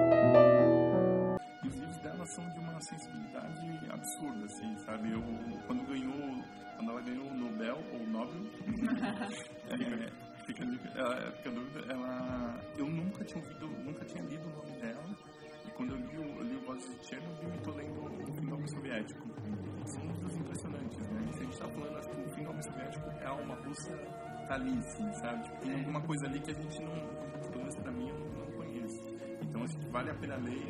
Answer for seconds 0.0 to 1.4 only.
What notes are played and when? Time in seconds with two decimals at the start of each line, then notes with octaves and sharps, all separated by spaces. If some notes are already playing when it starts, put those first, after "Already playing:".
Already playing: E2 B2 E5
0.11 D#5
0.22 B2
0.34 D5
0.58 E2
0.93 F#3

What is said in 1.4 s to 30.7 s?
E os livros dela são de uma sensibilidade absurda, assim, sabe? Eu, quando ganhou, quando ela ganhou o Nobel, ou o Nobel, é, fica, ela, dúvida, ela, eu nunca tinha ouvido, nunca tinha lido o nome dela. E quando eu li, eu li o Vozes de Chernobyl, eu tô lendo o Fim do Homem Soviético. São livros impressionantes, né? E se a gente tá falando, acho que o Fim do Homem Soviético é uma russa tá ali, assim, sabe? Tipo, tem alguma coisa ali que a gente não, pelo menos pra mim, eu não, não conheço. Então, acho que vale a pena ler.